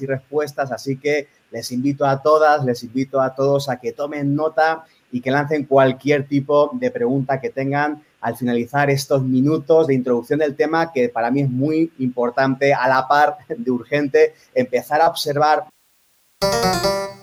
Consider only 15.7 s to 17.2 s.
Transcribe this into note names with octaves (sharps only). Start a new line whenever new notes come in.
G3
A#3
F#3
F4
G3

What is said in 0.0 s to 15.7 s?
y respuestas. Así que les invito a todas, les invito a todos a que tomen nota y que lancen cualquier tipo de pregunta que tengan al finalizar estos minutos de introducción del tema que para mí es muy importante, a la par de urgente, empezar a observar